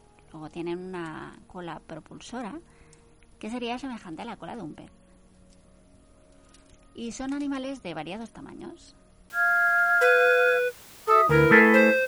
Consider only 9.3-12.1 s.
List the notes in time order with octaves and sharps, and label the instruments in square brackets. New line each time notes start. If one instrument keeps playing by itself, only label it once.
[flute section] F5 F6 G#6
[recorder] B4
[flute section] F#4 E5 D#6 [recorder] A4
[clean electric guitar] D2 [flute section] E4 B4 [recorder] A#4
[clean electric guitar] A3 G#4 A4
[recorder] C5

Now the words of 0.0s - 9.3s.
Luego tienen una cola propulsora, que sería semejante a la cola de un pez. Y son animales de variados tamaños,